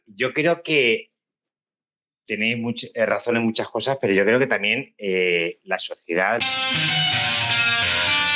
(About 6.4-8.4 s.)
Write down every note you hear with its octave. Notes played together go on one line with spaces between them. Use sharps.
C4
D#3
F#5
A#2
A#3
F2
D4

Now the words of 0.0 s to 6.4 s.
Yo creo que tenéis mucha, eh, razón en muchas cosas, pero yo creo que también eh, la sociedad,